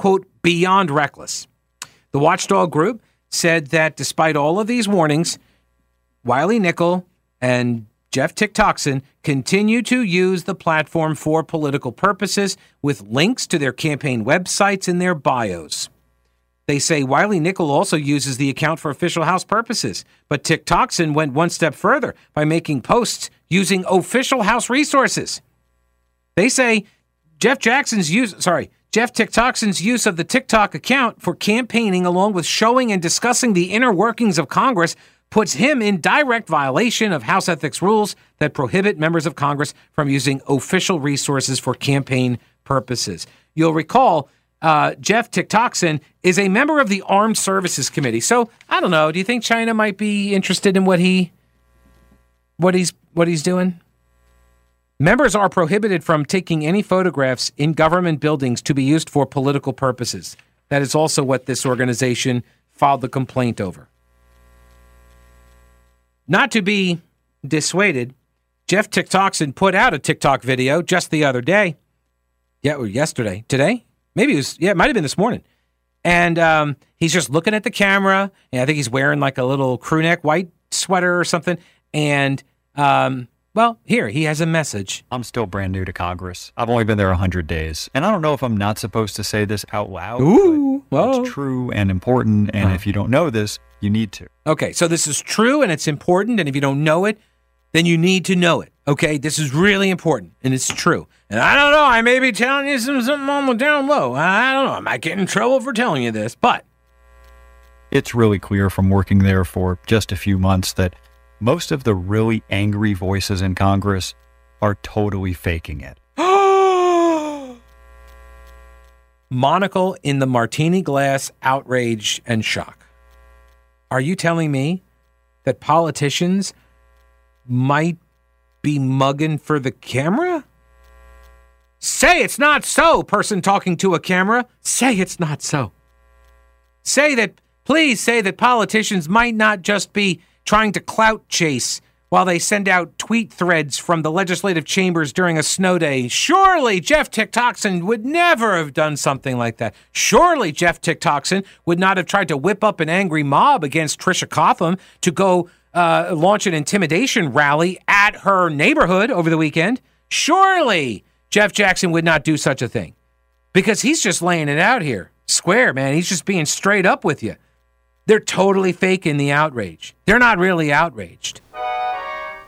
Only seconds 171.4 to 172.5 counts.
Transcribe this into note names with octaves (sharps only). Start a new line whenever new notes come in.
E4 A4 B4 D#5 F#5
G3 D#4 G4 C#5 A#5 D6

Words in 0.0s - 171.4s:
quote, beyond reckless. The watchdog group said that despite all of these warnings, Wiley Nickel and Jeff TikTokson continue to use the platform for political purposes with links to their campaign websites in their bios. They say Wiley Nickel also uses the account for official House purposes, but TikTokson went one step further by making posts using official House resources. They say Jeff Jackson's use, sorry, Jeff TikTokson's use of the TikTok account for campaigning, along with showing and discussing the inner workings of Congress, puts him in direct violation of House ethics rules that prohibit members of Congress from using official resources for campaign purposes. You'll recall uh, Jeff Tiktokson is a member of the Armed Services Committee. So I don't know. Do you think China might be interested in what he what he's what he's doing? Members are prohibited from taking any photographs in government buildings to be used for political purposes. That is also what this organization filed the complaint over. Not to be dissuaded, Jeff Tiktokson put out a TikTok video just the other day. Yeah, or yesterday. Today? Maybe it was, yeah, it might have been this morning. And um, he's just looking at the camera. And I think he's wearing like a little crew neck white sweater or something. And, um, well, here, he has a message. I'm still brand new to Congress. I've only been there 100 days. And I don't know if I'm not supposed to say this out loud. Ooh, whoa. It's true and important. And if you don't know this, you need to. Okay, so this is true and it's important. And if you don't know it, then you need to know it. Okay, this is really important and it's true. And I don't know, I may be telling you some, something on the down low. I don't know. I might get in trouble for telling you this, but It's really clear from working there for just a few months that most of the really angry voices in Congress are totally faking it. monocle in the martini glass outrage and shock. Are you telling me that politicians might be mugging for the camera? Say it's not so, person talking to a camera. Say it's not so. Say that, please say that politicians might not just be trying to clout chase while they send out tweet threads from the legislative chambers during a snow day. Surely Jeff Tiktokson would never have done something like that. Surely Jeff Tiktokson would not have tried to whip up an angry mob against Tricia Cotham to go uh, launch an intimidation rally at her neighborhood over the weekend. Surely Jeff Jackson would not do such a thing because he's just laying it out here. Square, man. He's just being straight up with you. They're totally faking the outrage. They're not really outraged.